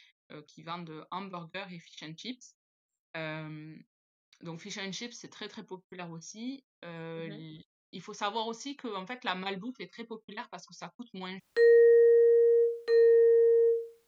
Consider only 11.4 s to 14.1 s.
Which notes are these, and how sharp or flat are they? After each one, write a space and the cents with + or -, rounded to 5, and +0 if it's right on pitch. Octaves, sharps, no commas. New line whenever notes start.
A#4 +5
A#4 -15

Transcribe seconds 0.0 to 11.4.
heu, qui vendent hamburgers et fish and chips. Donc fish and chips, c'est très, très populaire aussi. Mmh il faut savoir aussi qu'en fait, la malbouffe est très populaire parce que ça coûte moins